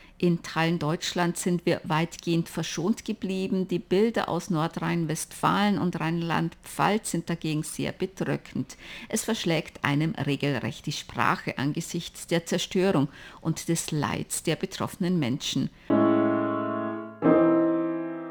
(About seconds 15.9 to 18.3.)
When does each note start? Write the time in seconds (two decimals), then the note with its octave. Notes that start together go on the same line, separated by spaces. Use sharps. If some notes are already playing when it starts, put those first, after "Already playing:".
Already playing: A2 G#3 C#4 E4
17.22 E3 C4 D#4